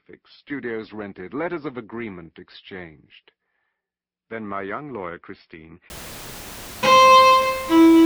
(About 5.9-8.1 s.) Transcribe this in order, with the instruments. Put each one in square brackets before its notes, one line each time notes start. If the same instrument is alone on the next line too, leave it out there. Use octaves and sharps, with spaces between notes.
[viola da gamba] C5
E4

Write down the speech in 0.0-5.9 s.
fixed, studios rented, letters of agreement exchanged. Then my young lawyer, Christine,